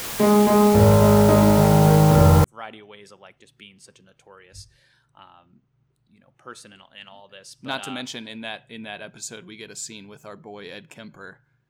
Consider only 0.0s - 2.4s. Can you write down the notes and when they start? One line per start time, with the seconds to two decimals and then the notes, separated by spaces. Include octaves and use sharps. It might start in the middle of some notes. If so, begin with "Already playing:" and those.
0.20 G#3
0.47 G#3
0.74 G#1
1.01 G#3
1.28 G#3 D#4
1.56 D#3
1.83 D#3
2.10 F1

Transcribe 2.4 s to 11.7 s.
variety of ways of like just being such a notorious. Um, you know, person in, all- in all this. But, Not to uh, mention in that in that episode we get a scene with our boy Ed Kemper,